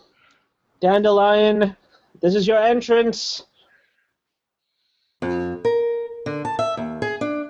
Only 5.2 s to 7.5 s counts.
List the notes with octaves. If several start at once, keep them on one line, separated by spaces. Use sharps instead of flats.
F2
A#4
D3
A5
E5
D#2
G#4
D4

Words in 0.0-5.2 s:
Dandelion, this is your entrance.